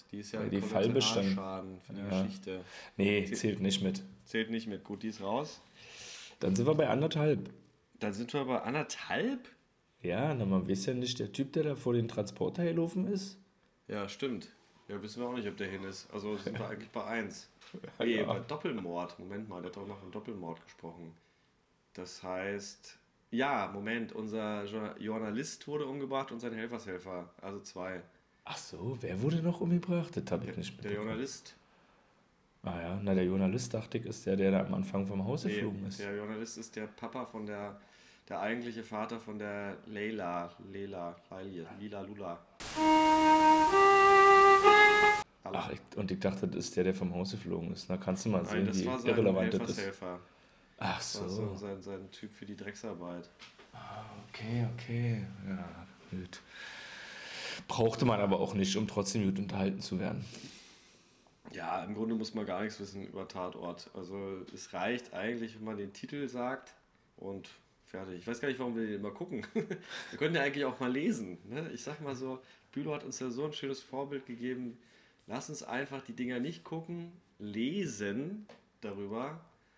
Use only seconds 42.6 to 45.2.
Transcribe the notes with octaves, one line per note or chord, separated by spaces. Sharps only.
D#4
G4
G#4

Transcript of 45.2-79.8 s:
Lala. Ach, ich, und ich dachte, das ist der, der vom Haus geflogen ist. Na, kannst du mal Nein, sehen, das wie war sein irrelevant das ist. Helfershelfer. Ach Das war so. so sein, sein Typ für die Drecksarbeit. Okay, okay. Ja, gut. Brauchte man aber auch nicht, um trotzdem gut unterhalten zu werden. Ja, im Grunde muss man gar nichts wissen über Tatort. Also es reicht eigentlich, wenn man den Titel sagt und fertig. Ich weiß gar nicht, warum wir den immer gucken. wir können ja eigentlich auch mal lesen. Ne? Ich sag mal so, Bülow hat uns ja so ein schönes Vorbild gegeben. Lass uns einfach die Dinger nicht gucken, lesen darüber